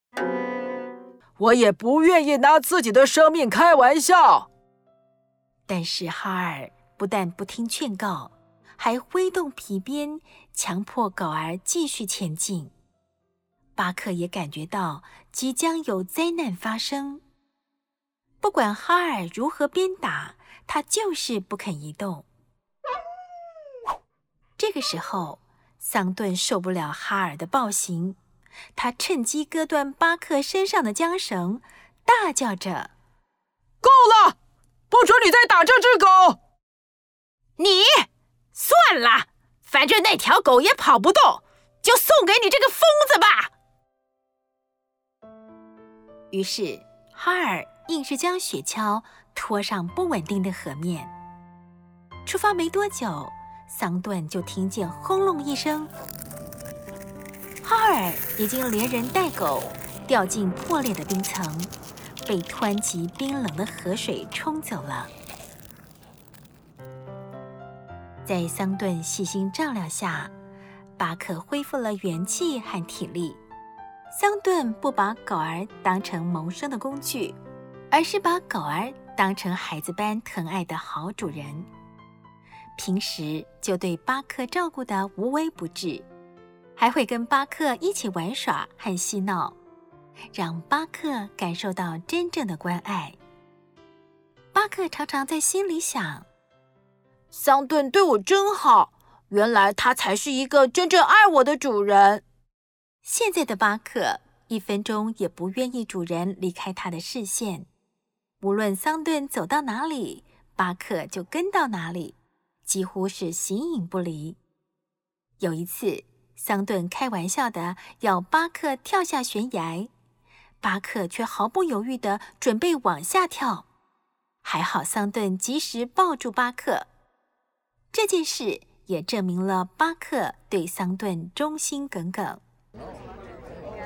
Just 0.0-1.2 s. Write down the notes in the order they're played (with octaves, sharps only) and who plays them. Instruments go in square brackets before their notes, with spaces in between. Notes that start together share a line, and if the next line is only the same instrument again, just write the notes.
[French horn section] D2 C5 [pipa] C#3 [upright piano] F#3 C4 G4 [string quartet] B3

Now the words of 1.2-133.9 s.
我也不愿意拿自己的生命开玩笑。但是哈尔不但不听劝告，还挥动皮鞭，强迫狗儿继续前进。巴克也感觉到即将有灾难发生。不管哈尔如何鞭打，他就是不肯移动。这个时候，桑顿受不了哈尔的暴行，他趁机割断巴克身上的缰绳，大叫着：“够了！不准你再打这只狗！”你算了，反正那条狗也跑不动，就送给你这个疯子吧。于是哈尔硬是将雪橇拖上不稳定的河面。出发没多久，桑顿就听见轰隆一声，哈尔已经连人带狗掉进破裂的冰层，被湍急冰冷的河水冲走了。在桑顿细心照料下，巴克恢复了元气和体力。桑顿不把狗儿当成谋生的工具，而是把狗儿当成孩子般疼爱的好主人。平时就对巴克照顾得无微不至，还会跟巴克一起玩耍和嬉闹，让巴克感受到真正的关爱。巴克常常在心里想。桑顿对我真好，原来他才是一个真正爱我的主人。现在的巴克一分钟也不愿意主人离开他的视线，无论桑顿走到哪里，巴克就跟到哪里，几乎是形影不离。有一次，桑顿开玩笑的要巴克跳下悬崖，巴克却毫不犹豫的准备往下跳，还好桑顿及时抱住巴克。这件事也证明了巴克对桑顿忠心耿耿。